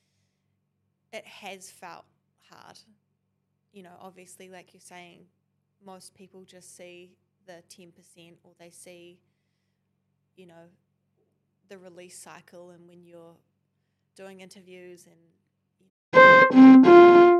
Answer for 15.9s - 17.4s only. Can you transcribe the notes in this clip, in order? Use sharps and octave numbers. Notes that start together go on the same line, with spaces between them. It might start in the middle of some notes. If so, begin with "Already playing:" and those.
C5
C4
F4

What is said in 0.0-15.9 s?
It has felt hard. You know, obviously, like you're saying, most people just see the 10% or they see, you know, the release cycle and when you're doing interviews and, you